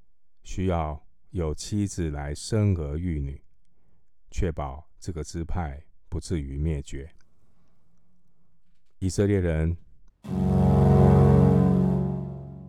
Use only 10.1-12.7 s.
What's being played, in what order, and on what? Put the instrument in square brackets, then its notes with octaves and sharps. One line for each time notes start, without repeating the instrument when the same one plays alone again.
[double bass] C#2 F#2